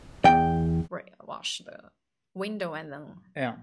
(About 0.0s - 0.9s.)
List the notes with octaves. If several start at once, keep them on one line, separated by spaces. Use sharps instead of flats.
E2 G5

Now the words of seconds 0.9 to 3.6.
wash the window and then Yeah.